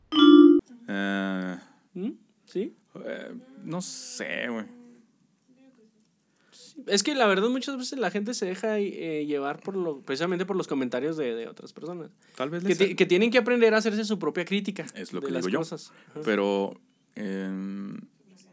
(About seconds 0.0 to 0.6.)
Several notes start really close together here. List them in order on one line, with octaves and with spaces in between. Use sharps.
D#4 D4 F4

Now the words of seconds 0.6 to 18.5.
Eh, ¿Mm? ¿Sí? eh, no sé, güey. Es que la verdad muchas veces la gente se deja eh, llevar por lo, precisamente por los comentarios de, de otras personas. Tal vez Que, que tienen que aprender a hacerse su propia crítica. Es lo de que las digo yo. cosas. Pero em,